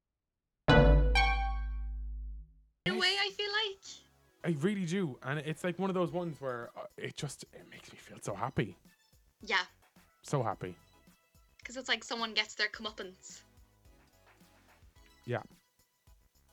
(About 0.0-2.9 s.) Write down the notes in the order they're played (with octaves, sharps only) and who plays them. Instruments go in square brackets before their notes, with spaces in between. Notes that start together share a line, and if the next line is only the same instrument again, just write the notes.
[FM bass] G#1 [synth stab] D#2 D3 B4
[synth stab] G5 C#6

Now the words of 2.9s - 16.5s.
a way? I feel like. I really do, and it's like one of those ones where uh, it just it makes me feel so happy, Yeah, so happy. because it's like someone gets their comeuppance. Yeah.